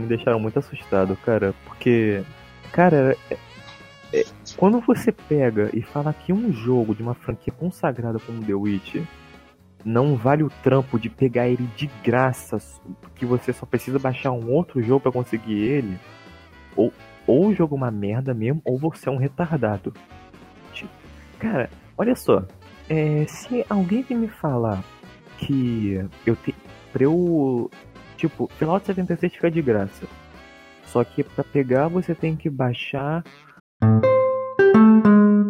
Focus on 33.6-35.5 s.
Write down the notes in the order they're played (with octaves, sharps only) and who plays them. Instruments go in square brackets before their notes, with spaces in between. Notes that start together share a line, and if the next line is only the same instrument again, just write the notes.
[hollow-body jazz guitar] A2
C5
G4
A3
G#3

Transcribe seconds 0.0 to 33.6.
me deixaram muito assustado, cara, porque, cara, é- é- quando você pega e fala que um jogo de uma franquia consagrada como The Witcher não vale o trampo de pegar ele de graça, que você só precisa baixar um outro jogo pra conseguir ele, ou, ou o jogo é uma merda mesmo, ou você é um retardado. Cara, olha só, é, se alguém me falar que eu te, pra eu. Tipo, Fallout 76 fica de graça. Só que pra pegar você tem que baixar